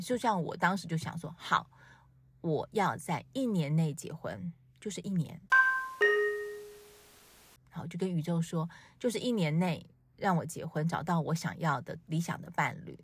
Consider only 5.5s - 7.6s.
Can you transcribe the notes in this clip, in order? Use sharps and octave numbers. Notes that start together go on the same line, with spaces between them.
C6 G6
G#4 A#6